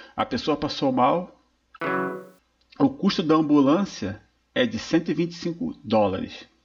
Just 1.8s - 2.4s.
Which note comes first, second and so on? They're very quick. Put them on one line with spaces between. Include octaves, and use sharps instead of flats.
E3 C#3 F#3